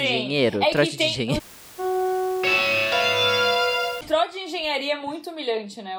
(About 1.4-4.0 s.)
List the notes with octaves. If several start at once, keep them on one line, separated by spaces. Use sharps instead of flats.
F#4
C#5 E5
B4 F5